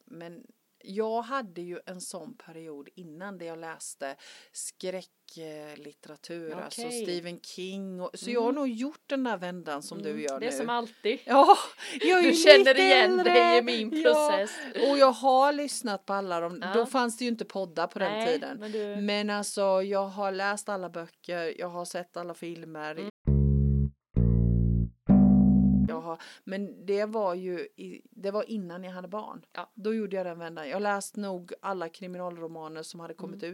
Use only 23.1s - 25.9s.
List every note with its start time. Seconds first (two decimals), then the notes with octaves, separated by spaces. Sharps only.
23.27 C#2
24.16 A#1
25.09 C#2 G3 B3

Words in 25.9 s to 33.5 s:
jag har, men det var ju, det var innan jag hade barn. Ja. Då gjorde jag den vändan. Jag läst nog alla kriminalromaner som hade kommit mm.